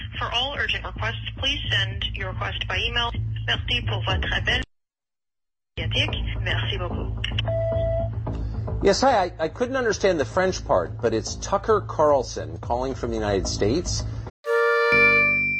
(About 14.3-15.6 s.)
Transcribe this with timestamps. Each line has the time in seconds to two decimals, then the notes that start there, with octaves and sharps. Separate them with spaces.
14.47 A#4 D5
14.92 G1 D7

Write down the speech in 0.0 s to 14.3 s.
For all urgent requests, please send your request by email. Merci pour votre appel. Merci beaucoup. Yes, hi. I, I couldn't understand the French part, but it's Tucker Carlson calling from the United States.